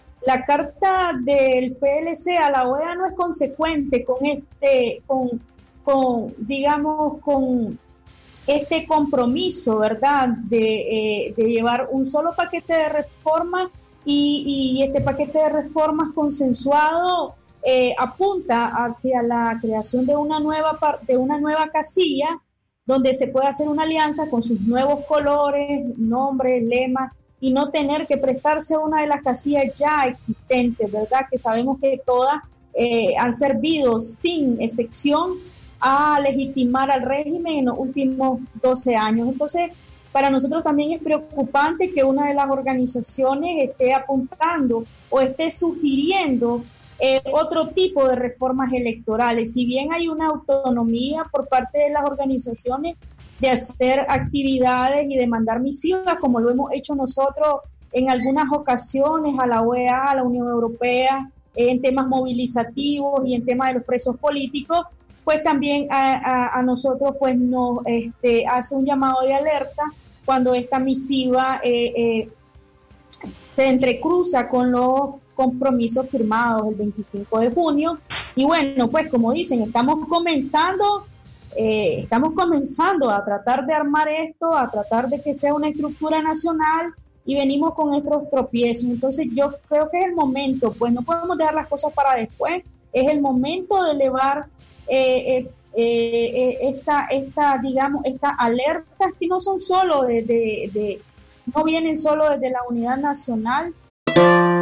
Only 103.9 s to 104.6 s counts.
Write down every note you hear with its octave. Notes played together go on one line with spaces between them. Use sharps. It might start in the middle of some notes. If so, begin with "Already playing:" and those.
E5
F3 D5